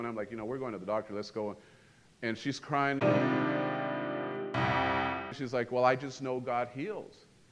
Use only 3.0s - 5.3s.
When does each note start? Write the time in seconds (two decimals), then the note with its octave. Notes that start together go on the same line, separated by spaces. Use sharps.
3.01 G#2 C3 D#3 F3 G3 D4
4.54 C2 F2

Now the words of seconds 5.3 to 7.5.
She's like, well, I just know God heals.